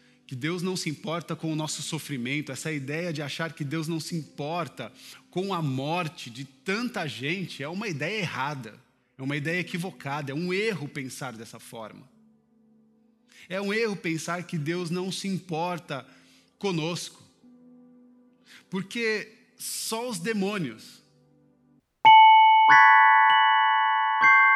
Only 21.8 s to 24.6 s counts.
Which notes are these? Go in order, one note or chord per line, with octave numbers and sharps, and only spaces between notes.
A5 C#7 F#7
B5 C#6 F#6 G#6 A6 B6
F#7
C#6 G6 C7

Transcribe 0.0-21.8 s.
que Deus não se importa com o nosso sofrimento, essa ideia de achar que Deus não se importa com a morte de tanta gente, é uma ideia errada, é uma ideia equivocada, é um erro pensar dessa forma. É um erro pensar que Deus não se importa conosco, porque só os demônios